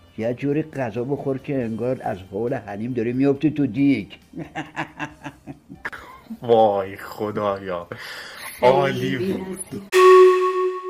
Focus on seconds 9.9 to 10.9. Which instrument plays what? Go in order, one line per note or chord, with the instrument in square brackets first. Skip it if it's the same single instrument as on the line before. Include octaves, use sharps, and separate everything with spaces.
[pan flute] F#4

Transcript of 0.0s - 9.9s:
یه جوری غذا بخور که انگار از حول حلیم داری میفتی تو دیگ. وای خدایا. عالی بود.